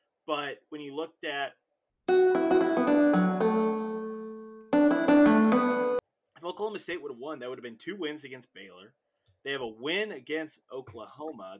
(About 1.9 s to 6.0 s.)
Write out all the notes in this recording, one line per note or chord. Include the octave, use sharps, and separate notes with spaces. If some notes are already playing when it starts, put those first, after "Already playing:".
F#4
E4
F#4
E4
B3
D4
F#3
A3
D4
E4
D4
A3
B3